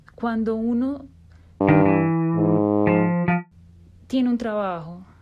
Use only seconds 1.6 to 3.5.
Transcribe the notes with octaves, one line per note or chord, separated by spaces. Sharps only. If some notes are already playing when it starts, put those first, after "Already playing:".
Already playing: G2
D#3
E3
G#2
F3
F3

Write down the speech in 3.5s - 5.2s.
tiene un trabajo,